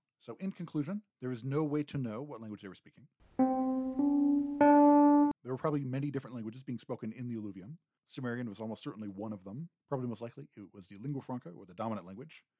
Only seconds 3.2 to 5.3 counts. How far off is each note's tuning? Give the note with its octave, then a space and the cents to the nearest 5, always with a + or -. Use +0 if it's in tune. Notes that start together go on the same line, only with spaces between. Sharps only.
C4 -10
D4 -40
D4 -15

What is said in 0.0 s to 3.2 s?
So, in conclusion, there is no way to know what language they were speaking.